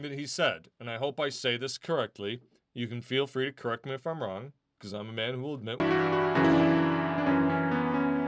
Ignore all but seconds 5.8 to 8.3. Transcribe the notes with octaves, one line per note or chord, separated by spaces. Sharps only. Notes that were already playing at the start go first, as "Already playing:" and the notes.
Already playing: G2 E3 D4 E4 F#4
F#4
F#4
F#2 C#3 E3 F#4
E4
D4
E4
D4
F#2 E3 C#4
C#4
B3
C#4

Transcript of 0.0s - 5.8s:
that he said, and I hope I say this correctly. You can feel free to correct me if I'm wrong, because I'm a man who will admit